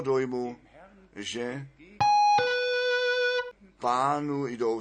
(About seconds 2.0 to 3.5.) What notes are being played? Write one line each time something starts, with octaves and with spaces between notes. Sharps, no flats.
G#5
B4